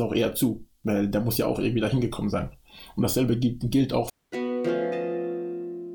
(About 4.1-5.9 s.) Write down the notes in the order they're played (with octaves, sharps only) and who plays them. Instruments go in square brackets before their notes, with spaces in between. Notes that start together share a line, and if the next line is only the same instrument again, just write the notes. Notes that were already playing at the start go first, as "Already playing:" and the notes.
[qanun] B3 F#4 B4
F3 A3 C#4 F4
D#5 A5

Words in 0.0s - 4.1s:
auch eher zu weil der muss ja auch irgendwie dahin gekommen sein. Und dasselbe gilt auch